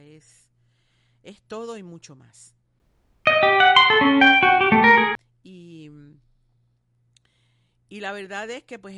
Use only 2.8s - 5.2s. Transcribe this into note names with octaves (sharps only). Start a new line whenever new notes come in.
D#5
G4
F#5
C6
A4
C#4
G5
F#4
G4
A3
A#4
G#4